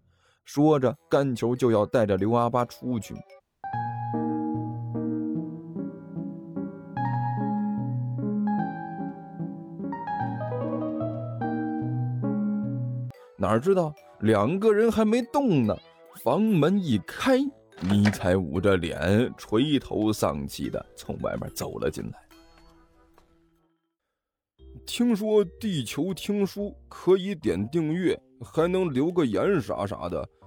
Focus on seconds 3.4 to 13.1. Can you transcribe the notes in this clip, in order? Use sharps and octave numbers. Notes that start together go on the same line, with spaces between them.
G5
A#2 G#5
A#3 D#4
A#2
A#3 D#4
E3
G3 C#4
E3
G3 C#4
B2 G#5
A#5
G#5
G#3 C#4
B2
G#3 C#4
G#5
E3 G5
G3 C#4
E3
G3 C#4
A#5
G#5
A#2 G5
D#5
B4
A#3 D#4 C#5
C#5
D#5
A#2 E5
A#3 D#4 G5
B2
G#3 C#4
B2